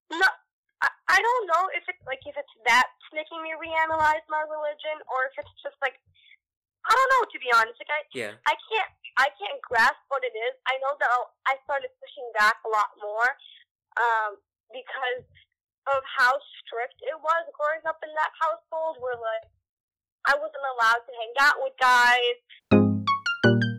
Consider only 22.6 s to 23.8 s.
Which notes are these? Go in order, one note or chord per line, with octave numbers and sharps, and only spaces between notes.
G#2 F3 G#3 C4 D#6
C#6
F6
A#2 G3 A#3 F#6
G6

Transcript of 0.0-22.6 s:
No, I, I don't know if it's like if it's that's making me reanalyze my religion, or if it's just like I don't know. To be honest, like I, Yeah. I can't I can't grasp what it is. I know that I started pushing back a lot more um, because of how strict it was growing up in that household. Where like I wasn't allowed to hang out with guys.